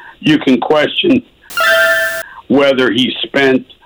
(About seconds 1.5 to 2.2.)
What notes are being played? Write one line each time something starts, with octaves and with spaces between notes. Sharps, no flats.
E5 F6 G6 A6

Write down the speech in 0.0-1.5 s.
you can question